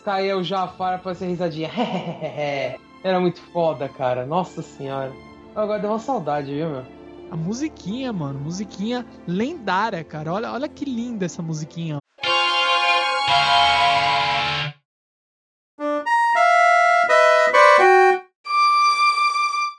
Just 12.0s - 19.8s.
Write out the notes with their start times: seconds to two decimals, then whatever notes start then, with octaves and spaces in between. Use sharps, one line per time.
12.24 F4 C5 G#5 C#6 F6
13.28 D3 C5 F5 B5
15.79 D4
16.06 A#5
16.35 E5 F5
17.09 B4 D#5 E5
17.53 B4 C5 D5 B5 C#6
17.79 F#4 G5
18.48 D6